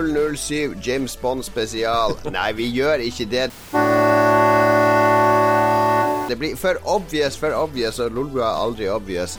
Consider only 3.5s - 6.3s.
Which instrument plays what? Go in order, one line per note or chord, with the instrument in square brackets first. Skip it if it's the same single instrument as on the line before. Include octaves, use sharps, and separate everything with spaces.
[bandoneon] A2 D4 F#4